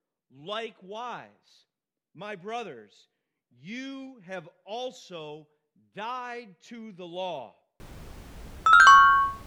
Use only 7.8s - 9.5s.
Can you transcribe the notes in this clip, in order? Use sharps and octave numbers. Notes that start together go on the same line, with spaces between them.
E6
F6
G6
C#6